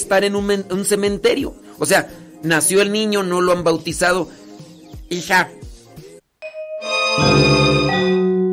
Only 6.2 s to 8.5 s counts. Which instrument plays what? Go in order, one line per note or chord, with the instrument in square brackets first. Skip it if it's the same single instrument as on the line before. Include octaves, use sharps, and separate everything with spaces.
[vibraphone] D#5
[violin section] A3 C5 D#6
[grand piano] C#2 D3 [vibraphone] D4 F4 G4
[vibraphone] F#3 F#4 [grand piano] G5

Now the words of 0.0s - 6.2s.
estar en un, cementerio. O sea, nació el niño, no lo han bautizado. Hija,